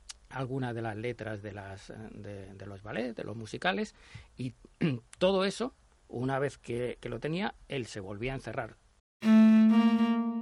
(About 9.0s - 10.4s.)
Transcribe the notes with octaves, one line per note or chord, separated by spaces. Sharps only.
A3
A#3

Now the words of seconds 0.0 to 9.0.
alguna de las letras de, las, de, de los ballets, de los musicales, y todo eso, una vez que, que lo tenía, él se volvía a encerrar